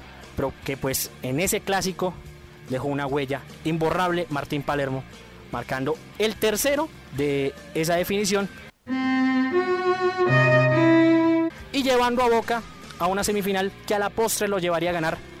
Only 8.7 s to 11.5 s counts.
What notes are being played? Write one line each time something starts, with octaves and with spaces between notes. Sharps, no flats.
C4
F#4
C3 D#5
E4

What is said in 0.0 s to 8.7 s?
pero que pues en ese clásico dejó una huella imborrable Martín Palermo, marcando el tercero de esa definición